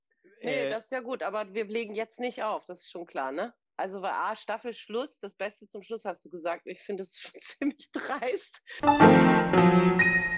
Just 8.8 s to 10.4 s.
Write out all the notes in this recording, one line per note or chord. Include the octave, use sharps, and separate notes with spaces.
D4 A5
D#3 F3 A3 C4 A#4
F3 F#3
A#6 D#7